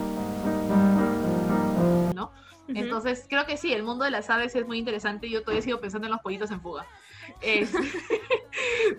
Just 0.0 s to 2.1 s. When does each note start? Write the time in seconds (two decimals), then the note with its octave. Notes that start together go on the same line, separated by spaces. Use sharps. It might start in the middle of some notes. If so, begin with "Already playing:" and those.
Already playing: G3 A#3 D#4
0.16 G#2
0.43 G3 A#3 D#4
0.70 G#2 G3
0.96 G3 A#3 D#4
1.22 G#2 F3
1.49 G3 A#3 D#4
1.76 C2 F3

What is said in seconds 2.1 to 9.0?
¿no? Entonces, creo que sí, el mundo de las aves es muy interesante. Yo todavía sigo pensando en los pollitos en fuga.